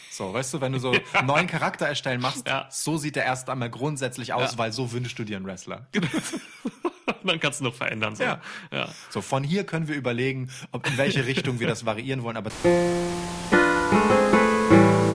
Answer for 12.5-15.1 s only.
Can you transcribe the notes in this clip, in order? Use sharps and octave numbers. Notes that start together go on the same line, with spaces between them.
F3
D4 F4 B4 D#5
G#3 A3
C4 G#4
A3 G#4 B4
A2 E3 G3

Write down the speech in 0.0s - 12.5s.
So, weißt du, wenn du so einen neuen Charakter erstellen machst, Ja. so sieht der erst einmal grundsätzlich aus, Ja. weil so wünschst du dir einen Wrestler. dann kannst du noch verändern. So. Ja. ja. So, von hier können wir überlegen, ob in welche Richtung wir das variieren wollen, aber